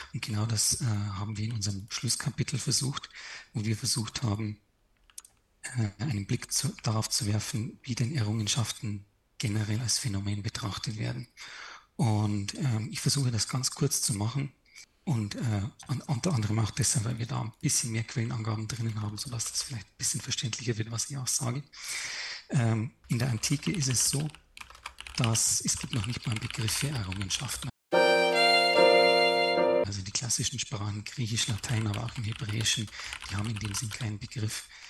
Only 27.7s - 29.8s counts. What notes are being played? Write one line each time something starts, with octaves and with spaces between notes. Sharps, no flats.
F3 C4 A#4 D5 G5
F5
F3 C4 A#4 D5 F5
F3 C4 A#4 D5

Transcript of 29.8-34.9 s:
Also die klassischen Sprachen, Griechisch, Latein, aber auch im Hebräischen, die haben in dem Sinn keinen Begriff